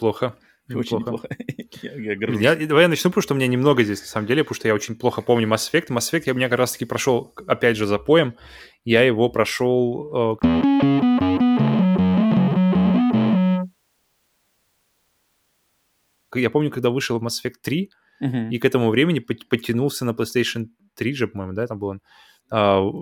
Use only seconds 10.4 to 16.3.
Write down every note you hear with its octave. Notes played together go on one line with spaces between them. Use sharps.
E2 B3
C#4
C#3 C#4
B3
F#2 C#4
B3
C#3 A3
F#3
F#2 F#3
A3
E3
C#3 F#3
E3
F#3
E2 F#3
A3
B3
B2 A3
F#3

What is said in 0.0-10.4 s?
Плохо. Очень неплохо. я, я, я, давай я начну, потому что у меня немного здесь, на самом деле, потому что я очень плохо помню Mass Effect. Mass Effect я у меня как раз-таки прошел, опять же, за поем. Я его прошел...